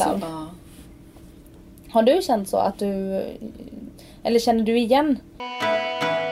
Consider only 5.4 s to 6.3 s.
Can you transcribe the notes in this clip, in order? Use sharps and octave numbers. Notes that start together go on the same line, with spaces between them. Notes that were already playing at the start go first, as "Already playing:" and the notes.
Already playing: B3
A2 A3 E4 B4
E3 C#4 E4 B4